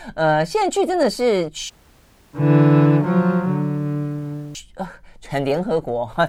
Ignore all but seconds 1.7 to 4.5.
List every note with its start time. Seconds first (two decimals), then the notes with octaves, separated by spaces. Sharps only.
2.38 D3 E3
3.04 F3 F#3
3.50 D3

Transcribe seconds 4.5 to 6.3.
呃很联合国，